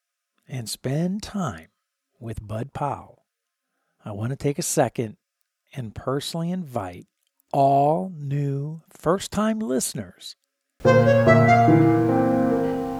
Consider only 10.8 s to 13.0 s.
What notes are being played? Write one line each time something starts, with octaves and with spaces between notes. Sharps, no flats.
A#2 C5
C#5
A#2 E5
F5
E3
C4
A#3